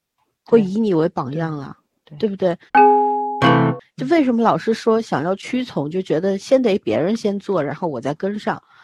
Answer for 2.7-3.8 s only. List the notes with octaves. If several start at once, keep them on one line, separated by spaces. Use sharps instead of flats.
C4 G#4 G#5
C3 E3 A3 B4 F5 C#6